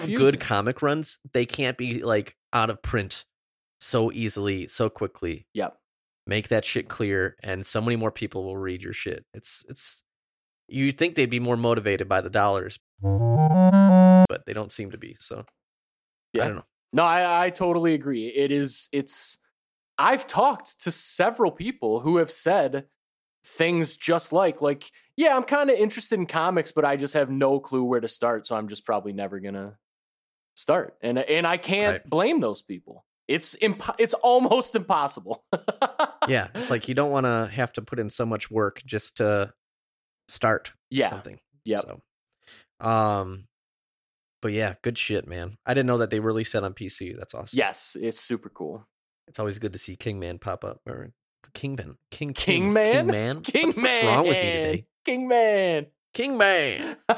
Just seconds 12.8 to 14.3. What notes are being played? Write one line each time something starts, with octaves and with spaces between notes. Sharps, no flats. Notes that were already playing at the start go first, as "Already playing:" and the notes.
G2
A#2
D#3
D#3
F#3
G3
F#3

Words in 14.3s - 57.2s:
but they don't seem to be. So Yeah. I don't know. No, I, I totally agree. It is, it's, I've talked to several people who have said things just like, like, yeah, I'm kind of interested in comics, but I just have no clue where to start. So I'm just probably never going to start. And, and I can't Right. blame those people. It's imp- it's almost impossible. Yeah, it's like you don't want to have to put in so much work just to start yeah. something. Yeah. So, um, but yeah, good shit, man. I didn't know that they released that on PC. That's awesome. Yes, it's super cool. It's always good to see Kingman pop up or Kingman, King, Kingman, King Man? Man, King what the fuck's Man. wrong with me today? King Man. Kingman.